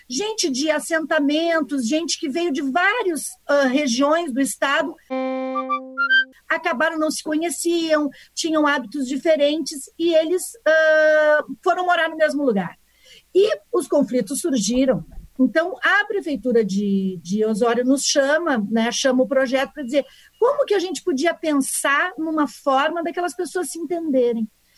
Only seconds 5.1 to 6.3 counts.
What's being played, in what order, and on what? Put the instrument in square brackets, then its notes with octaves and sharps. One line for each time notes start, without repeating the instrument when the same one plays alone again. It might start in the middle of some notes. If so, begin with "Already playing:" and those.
Already playing: [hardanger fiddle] C4
[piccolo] D6
D6
F6
G6